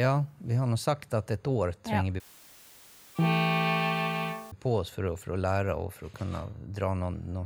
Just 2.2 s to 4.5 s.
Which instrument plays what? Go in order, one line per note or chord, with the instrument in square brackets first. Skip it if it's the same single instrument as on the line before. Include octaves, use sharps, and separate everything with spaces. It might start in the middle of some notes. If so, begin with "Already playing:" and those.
[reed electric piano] E3 [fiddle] A3 G4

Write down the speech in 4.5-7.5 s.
vi på oss for å, for å lære og for å kunne dra noen, noen